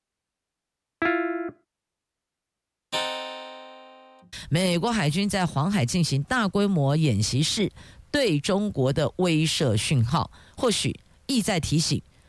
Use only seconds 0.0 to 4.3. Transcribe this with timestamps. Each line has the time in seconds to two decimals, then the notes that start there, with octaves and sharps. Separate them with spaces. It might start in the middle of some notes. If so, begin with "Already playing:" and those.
1.02 E4 F4
2.93 C4 D#4 A4 F#5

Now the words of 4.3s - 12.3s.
美国海军在黄海进行大规模演习是对中国的威慑讯号，或许意在提醒。